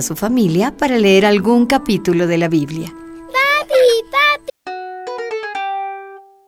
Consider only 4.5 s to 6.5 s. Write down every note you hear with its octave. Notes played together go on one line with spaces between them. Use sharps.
F#4
B4
A#4
A4
G#4
G4